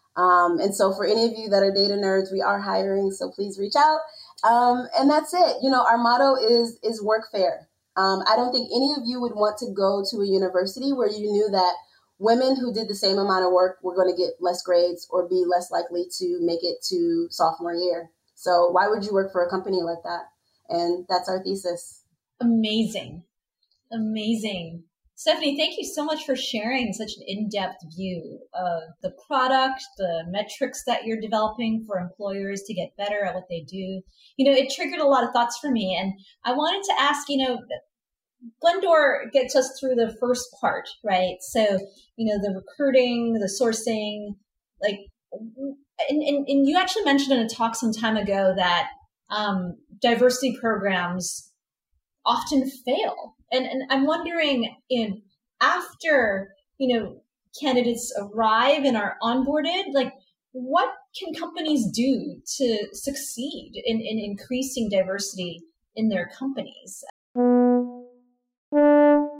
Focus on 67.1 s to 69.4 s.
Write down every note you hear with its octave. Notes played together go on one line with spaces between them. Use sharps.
B3
D4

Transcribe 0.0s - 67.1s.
Um, and so, for any of you that are data nerds, we are hiring, so please reach out. Um, and that's it. You know, our motto is is work fair. Um, I don't think any of you would want to go to a university where you knew that women who did the same amount of work were going to get less grades or be less likely to make it to sophomore year. So why would you work for a company like that? And that's our thesis. Amazing. Amazing. Stephanie, thank you so much for sharing such an in-depth view of the product, the metrics that you're developing for employers to get better at what they do. You know, it triggered a lot of thoughts for me. And I wanted to ask, you know, Blendoor gets us through the first part, right? So, you know, the recruiting, the sourcing, like, and, and, and you actually mentioned in a talk some time ago that um, diversity programs often fail. And, and I'm wondering, in after you know candidates arrive and are onboarded, like what can companies do to succeed in, in increasing diversity in their companies?